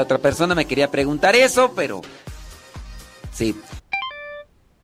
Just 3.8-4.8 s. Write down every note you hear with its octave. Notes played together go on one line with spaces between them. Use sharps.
G5
C6
D5